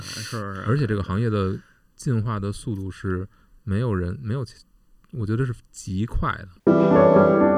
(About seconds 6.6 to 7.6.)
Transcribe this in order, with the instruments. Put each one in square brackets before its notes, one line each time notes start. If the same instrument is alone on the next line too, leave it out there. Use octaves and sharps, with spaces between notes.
[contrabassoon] E3 [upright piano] G3
[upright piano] D4 A4 C#5
G3
D4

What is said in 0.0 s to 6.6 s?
是不是？而且这个行业的进化的速度是没有人没有，我觉得是极快的。